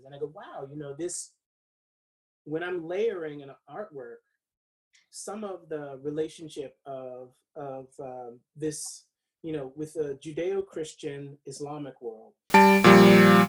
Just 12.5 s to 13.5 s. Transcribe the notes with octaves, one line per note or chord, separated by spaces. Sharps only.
G3 A5 D7
A#2 F3 G3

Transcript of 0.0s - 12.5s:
and I go, wow, you know, this when I'm layering an artwork, some of the relationship of of um, this, you know, with the Judeo-Christian Islamic world,